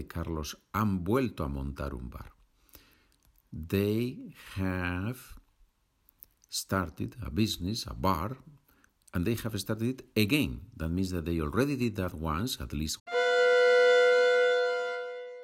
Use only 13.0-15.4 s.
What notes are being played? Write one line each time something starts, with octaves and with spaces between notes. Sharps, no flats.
B4 F5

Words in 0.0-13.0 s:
Carlos han vuelto a montar un bar? They have started a business, a bar, and they have started it again. That means that they already did that once, at least